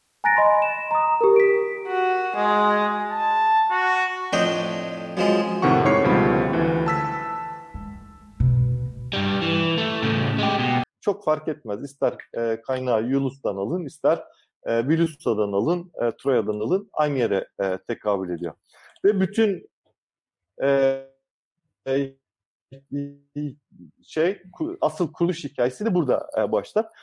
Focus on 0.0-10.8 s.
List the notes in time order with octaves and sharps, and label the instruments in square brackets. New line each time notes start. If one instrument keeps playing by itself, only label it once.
[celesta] G#5 A#5 F#6 A6 A#6 D7
D#5 G#5 B5 C6
E7
A#5 D#6
G4 A#4
B6 D7
[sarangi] F#4
G#3
[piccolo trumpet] A5
F#4
[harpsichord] F2 A2 D4 D#4 G5
F#2 F3 G#3
[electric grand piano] F2 A2 C3 D#3 F#5 C#6
G#2 E4 C#5 C#6 C7
C#2 B2 D3 F3 G3 B5
D2 E3
A5 E6 B6
[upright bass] G#3
B2
[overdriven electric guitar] G2 G3
E3
A3
A2 C#3
G#3 G4
B2